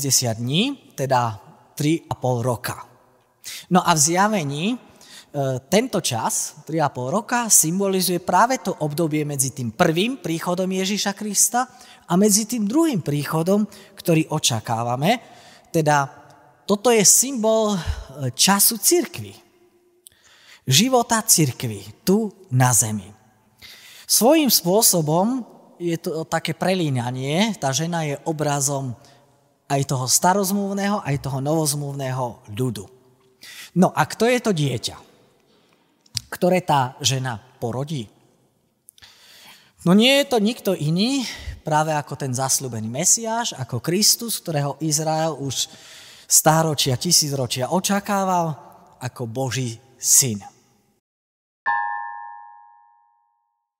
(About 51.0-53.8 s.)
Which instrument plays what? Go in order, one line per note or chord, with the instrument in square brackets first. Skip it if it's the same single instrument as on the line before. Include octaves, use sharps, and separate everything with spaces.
[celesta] G#5 A#5 C6 G#6 A6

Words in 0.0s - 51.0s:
eh, dní, teda 3,5 roka. No a v zjavení eh, tento čas, 3,5 roka, symbolizuje práve to obdobie medzi tým prvým príchodom Ježíša Krista a medzi tým druhým príchodom, ktorý očakávame, teda toto je symbol e, času cirkvy. Života cirkvy tu na zemi. Svojím spôsobom je to také prelínanie, tá žena je obrazom aj toho starozmúvneho, aj toho novozmúvneho ľudu. No a kto je to dieťa, ktoré tá žena porodí? No nie je to nikto iný, práve ako ten zasľúbený Mesiáš, ako Kristus, ktorého Izrael už stáročia, tisícročia očakával ako Boží syn.